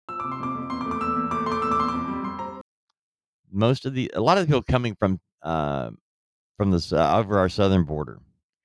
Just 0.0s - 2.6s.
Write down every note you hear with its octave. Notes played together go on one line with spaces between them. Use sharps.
F3 E6
C3 D6
C6
F2 D6
F2
E2 C6
D6
A3
D6
E2 E6
E2
A3 D6
A3 C6
D6
E2 E6
D6
E2 C6
F2 D6
G3
G3 C6
C4 A#5